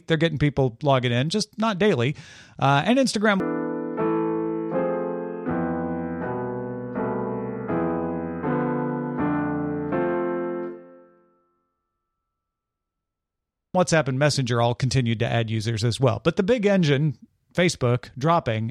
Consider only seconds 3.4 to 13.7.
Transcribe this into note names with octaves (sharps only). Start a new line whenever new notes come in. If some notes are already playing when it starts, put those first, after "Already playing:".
Already playing: E3 B3 D4 A4
E3 A3 E4 A4
F3 A3 C4 G#4 C5
F2 E3 B3
C2 B2 B3
C2 B2 A3
F2 E3 B3 E4 G#4
D3 F3 B3
F2 D3 A3 D4
F3 A3 C4 F4 A4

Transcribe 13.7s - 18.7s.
WhatsApp, and Messenger all continued to add users as well. But the big engine, Facebook, dropping